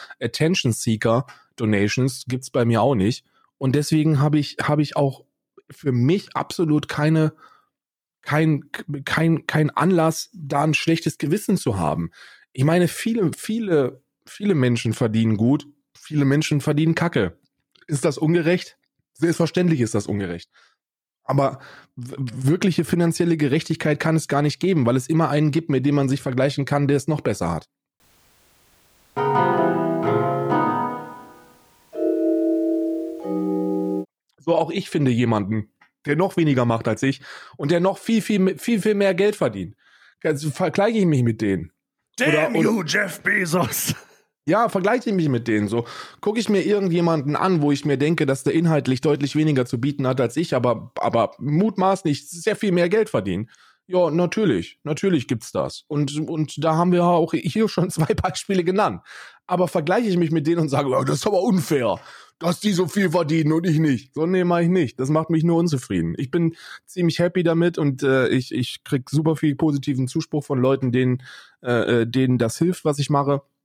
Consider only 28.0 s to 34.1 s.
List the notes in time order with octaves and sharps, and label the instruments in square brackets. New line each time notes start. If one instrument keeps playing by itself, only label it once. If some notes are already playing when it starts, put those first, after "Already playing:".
[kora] C#3 B3 A#4 G5
F3 G3 B3
E3
A#2 C#3 F3
D#3 B3 C#4 D#4
[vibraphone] E4 F#4 A4 A#4 D#5 E5
F#3 D#4 G4 B4 C#5 G#5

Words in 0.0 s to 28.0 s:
Attention Seeker Donations gibt's bei mir auch nicht. Und deswegen habe ich, habe ich auch für mich absolut keine, kein, kein, kein Anlass, da ein schlechtes Gewissen zu haben. Ich meine, viele, viele, viele Menschen verdienen gut, viele Menschen verdienen Kacke. Ist das ungerecht? Selbstverständlich ist das ungerecht. Aber wirkliche finanzielle Gerechtigkeit kann es gar nicht geben, weil es immer einen gibt, mit dem man sich vergleichen kann, der es noch besser hat.